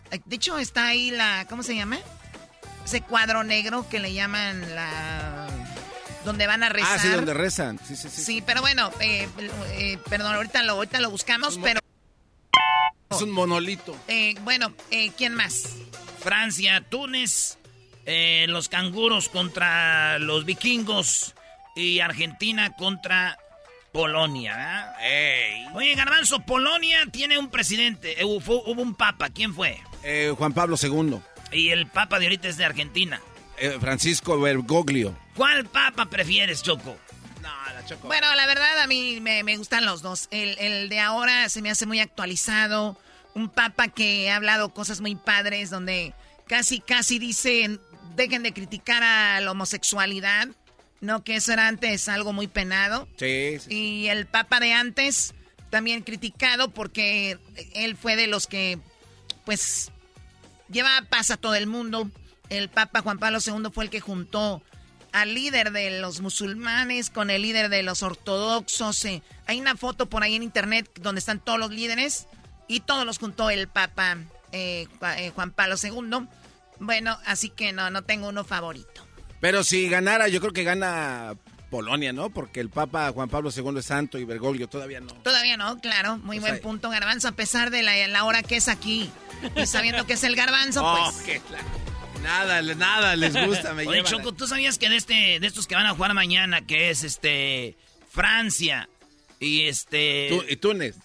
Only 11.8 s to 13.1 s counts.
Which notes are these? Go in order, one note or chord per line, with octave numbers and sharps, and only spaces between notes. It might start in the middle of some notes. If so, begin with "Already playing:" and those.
F#5 A5 C6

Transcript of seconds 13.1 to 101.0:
Es un monolito. eh, bueno, ¿quién más? Francia, Túnez, los canguros contra los vikingos y Argentina contra Polonia. ¿eh? Oye, Garbanzo, Polonia tiene un presidente, hubo, hubo un papa, ¿quién fue? Juan Pablo II. Y el papa de ahorita es de Argentina. Francisco Bergoglio. ¿Cuál papa prefieres, Choco? No, la Choco. Bueno, la verdad a mí me, me gustan los dos. El, el de ahora se me hace muy actualizado. Un papa que ha hablado cosas muy padres donde casi, casi dicen, dejen de criticar a la homosexualidad. No, que eso era antes algo muy penado. Sí, sí. Y el papa de antes, también criticado porque él fue de los que, pues, lleva paz a todo el mundo. El papa Juan Pablo II fue el que juntó al líder de los musulmanes con el líder de los ortodoxos. eh. Hay una foto por ahí en internet donde están todos los líderes y todos los juntó el papa eh, eh, Juan Pablo II. Bueno, así que no, no tengo uno favorito. Pero si ganara, yo creo que gana Polonia, ¿no? Porque el Papa Juan Pablo II es santo y Bergoglio todavía no. Todavía no, claro, muy O buen punto, Garbanzo, a pesar de la, la hora que es aquí. Y sabiendo que es el Garbanzo, Oh, pues. qué la- Nada, nada les gusta, me Oye, Choco, ¿tú sabías que de este, de estos que van a jugar mañana, que es este Francia y este Tú- y Túnez.